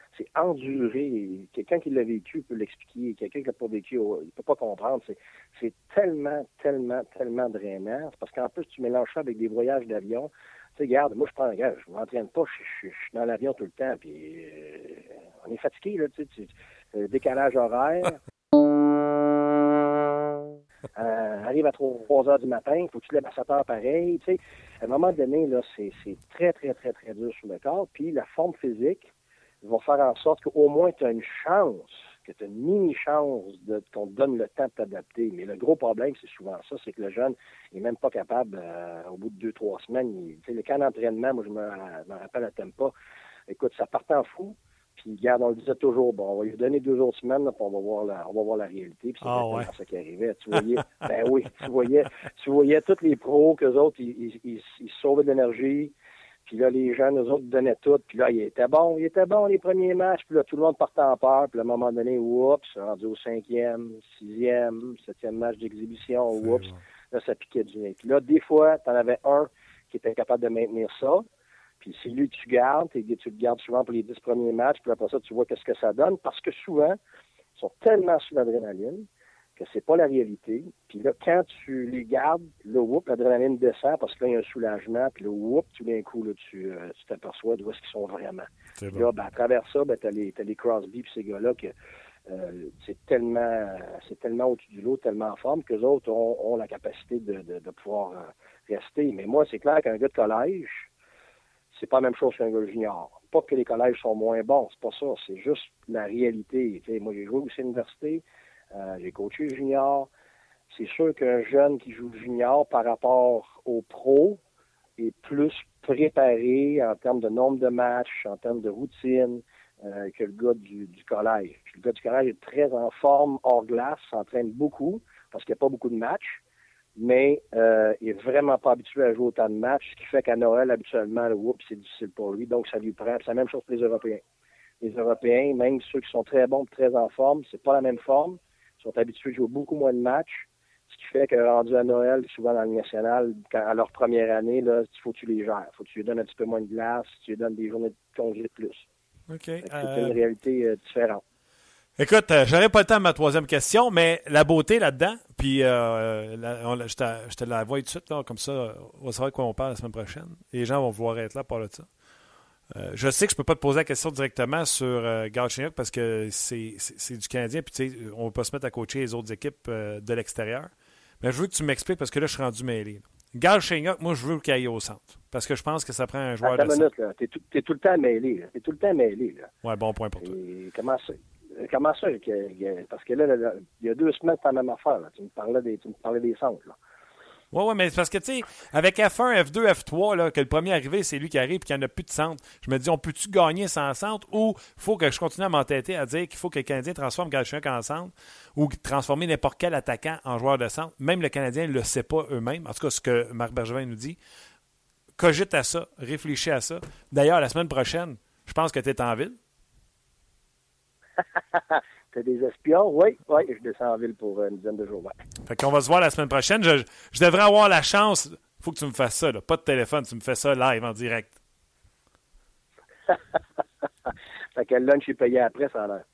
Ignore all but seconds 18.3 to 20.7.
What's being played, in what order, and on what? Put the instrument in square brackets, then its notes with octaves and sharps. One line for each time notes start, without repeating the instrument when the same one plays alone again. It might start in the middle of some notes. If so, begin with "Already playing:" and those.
[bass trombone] D3 [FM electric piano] D4